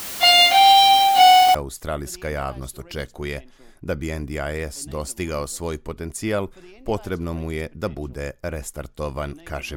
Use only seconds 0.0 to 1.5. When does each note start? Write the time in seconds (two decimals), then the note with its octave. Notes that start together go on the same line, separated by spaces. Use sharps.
0.21 F5
0.52 G5
1.16 F#5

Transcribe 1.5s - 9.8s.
australijska javnost očekuje. Da bi NDIS dostigao svoj potencijal, potrebno mu je da bude restartovan, kaže